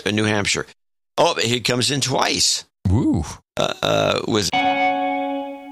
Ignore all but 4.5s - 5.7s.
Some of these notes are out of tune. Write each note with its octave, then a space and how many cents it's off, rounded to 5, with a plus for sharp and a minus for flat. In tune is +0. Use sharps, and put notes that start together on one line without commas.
C#4 +0 F#5 +0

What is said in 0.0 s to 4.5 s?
uh, New Hampshire. Oh, he comes in twice. Woo. Uh, uh, with